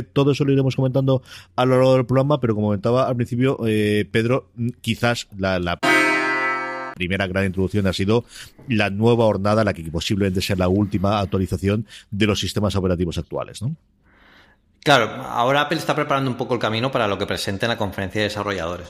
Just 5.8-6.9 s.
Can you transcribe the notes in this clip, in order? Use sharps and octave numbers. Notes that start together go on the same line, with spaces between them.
C3 D#4 F4